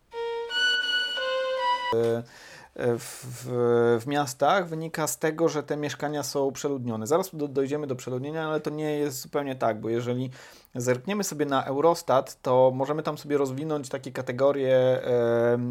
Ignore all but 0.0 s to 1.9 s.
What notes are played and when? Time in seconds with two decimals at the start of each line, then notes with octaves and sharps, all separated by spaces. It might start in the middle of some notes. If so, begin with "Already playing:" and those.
0.13 A#4
0.52 F#6
0.83 F#6
1.20 C5
1.60 B5